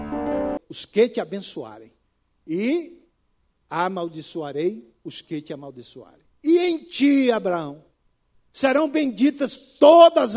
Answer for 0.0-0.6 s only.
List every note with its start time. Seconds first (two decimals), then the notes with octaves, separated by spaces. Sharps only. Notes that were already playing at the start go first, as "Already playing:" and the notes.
Already playing: D2
0.12 A#3 D4
0.26 D4
0.31 G3 C4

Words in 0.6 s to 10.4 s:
os que te abençoarem, e amaldiçoarei os que te amaldiçoarem. E em ti, Abraão, serão benditas todas